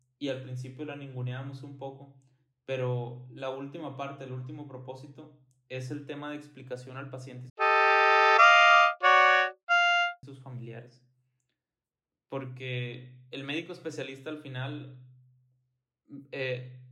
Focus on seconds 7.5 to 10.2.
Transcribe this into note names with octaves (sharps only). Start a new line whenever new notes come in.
G4 A4 D#5
D#5 F5 D6
F#4 C#5 D5
F5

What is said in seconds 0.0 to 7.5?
y al principio la ninguneamos un poco, pero la última parte, el último propósito es el tema de explicación al paciente y